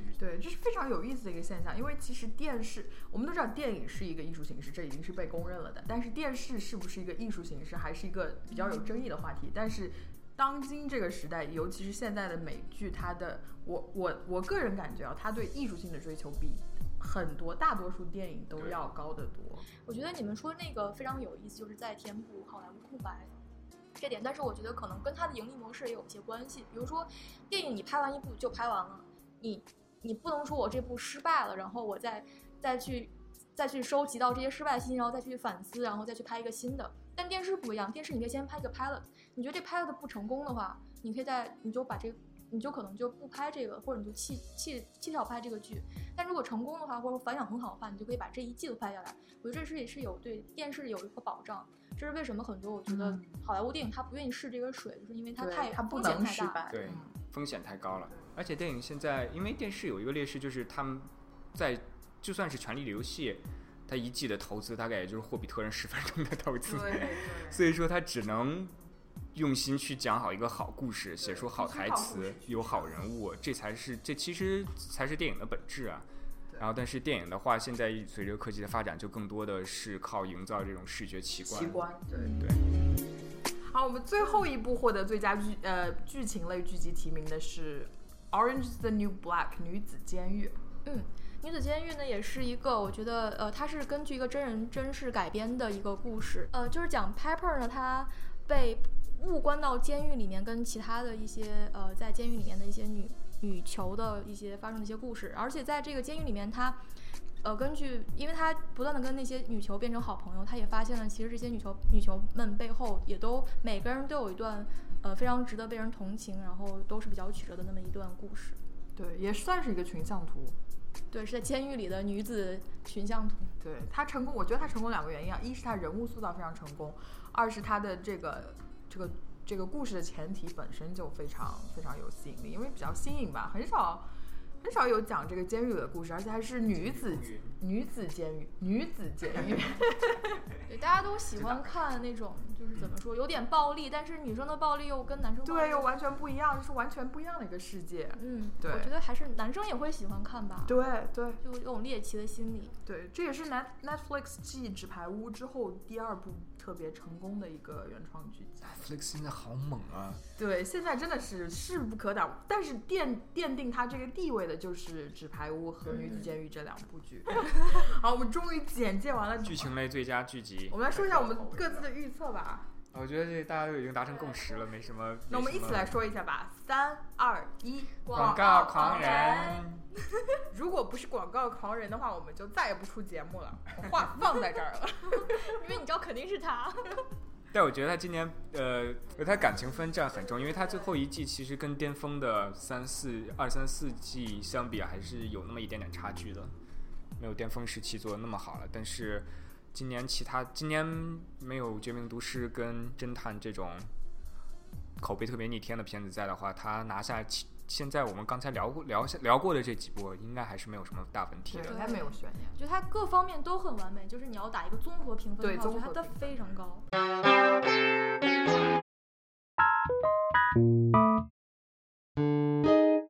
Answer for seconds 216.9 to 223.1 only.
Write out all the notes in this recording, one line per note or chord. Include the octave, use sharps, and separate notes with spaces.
F#3
G3 C4
C3 B3 A4
C#4 F#4
E2 G#4
A5 A#5 C6 E6 F6 G#6
B4
D#5 C6
B5 D#6 F#6 G#6 A#6
A#2
A3 E5 B5 D6 D#6
D3
D#4 G#4 D#5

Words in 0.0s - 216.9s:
对，这是非常有意思的一个现象，因为其实电视我们都知道电影是一个艺术形式，这已经是被公认了的。但是电视是不是一个艺术形式，还是一个比较有争议的话题。但是当今这个时代，尤其是现在的美剧，它的我我我个人感觉啊，它对艺术性的追求比很多大多数电影都要高得多。我觉得你们说那个非常有意思，就是在填补好莱坞空白这点，但是我觉得可能跟它的盈利模式也有一些关系。比如说，电影你拍完一部就拍完了，你你不能说我这部失败了，然后我再再去再去收集到这些失败的信息，然后再去反思，然后再去拍一个新的。但电视不一样，电视你可以先拍一个 pilot，你觉得这 pilot 不成功的话，你可以在你就把这个。你就可能就不拍这个，或者你就弃弃弃掉拍这个剧。但如果成功的话，或者反响很好的话，你就可以把这一季都拍下来。我觉得这是也是有对电视有一个保障。这是为什么很多我觉得好莱坞电影它不愿意试这个水，就是因为它太它不能失败，对，风险太高了。而且电影现在因为电视有一个劣势，就是他们在就算是《权力的游戏》，它一季的投资大概也就是《霍比特人》十分钟的投资，所以说它只能。用心去讲好一个好故事，写出好台词，有好人物，这才是这其实才是电影的本质啊。然后，但是电影的话，现在随着科技的发展，就更多的是靠营造这种视觉奇观。奇观，对对。好，我们最后一部获得最佳剧呃剧情类剧集提名的是《Orange Is the New Black》女子监狱。嗯，女子监狱呢，也是一个我觉得呃，它是根据一个真人真事改编的一个故事。呃，就是讲 Pepper 呢，她 被。误关到监狱里面，跟其他的一些呃，在监狱里面的一些女女囚的一些发生的一些故事，而且在这个监狱里面，他呃，根据因为他不断的跟那些女囚变成好朋友，他也发现了其实这些女囚女囚们背后也都每个人都有一段呃非常值得被人同情，然后都是比较曲折的那么一段故事。对，也算是一个群像图。对，是在监狱里的女子群像图。对他成功，我觉得他成功两个原因啊，一是他人物塑造非常成功，二是他的这个。这个这个故事的前提本身就非常非常有吸引力，因为比较新颖吧，很少。很少有讲这个监狱的故事，而且还是女子女子监狱，女子监狱。对，大家都喜欢看那种，就是怎么说，有点暴力，但是女生的暴力又跟男生对又完全不一样，就是完全不一样的一个世界。嗯，对，我觉得还是男生也会喜欢看吧。对对，就有种猎奇的心理。对，这也是 Net Netflix 继《纸牌屋》之后第二部特别成功的一个原创剧集。Netflix 现在好猛啊！对，现在真的是势不可挡，但是奠奠定它这个地位。的就是《纸牌屋》和《女子监狱》这两部剧。好，我们终于简介完了剧情类最佳剧集。我们来说一下我们各自的预测吧。我觉得这大家都已经达成共识了，没什么。那我们一起来说一下吧。三二一，广告狂人。如果不是广告狂人的话，我们就再也不出节目了。话放在这儿了，因为你知道肯定是他。但我觉得他今年，呃，他感情分占很重，因为他最后一季其实跟巅峰的三四二三四季相比，还是有那么一点点差距的，没有巅峰时期做的那么好了。但是今年其他今年没有《绝命毒师》跟侦探这种口碑特别逆天的片子在的话，他拿下。现在我们刚才聊过聊聊过的这几部，应该还是没有什么大问题的，应该没有悬念。我觉得它各方面都很完美，就是你要打一个综合评分，对，综合它非常高。